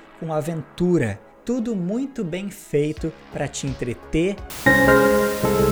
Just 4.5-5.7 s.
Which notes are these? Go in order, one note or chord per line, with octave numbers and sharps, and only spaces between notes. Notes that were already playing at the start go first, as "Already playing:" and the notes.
C2 C#4 C5 A#6
G#3 C5 F6
C2 G#3 A4